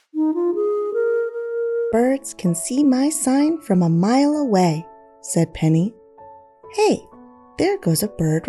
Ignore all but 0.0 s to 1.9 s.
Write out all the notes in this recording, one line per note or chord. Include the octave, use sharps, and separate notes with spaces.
D#4
F4
G#4
A#4
A#4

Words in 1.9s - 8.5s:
birds can see my sign from a mile away, said Penny. Hey, there goes a bird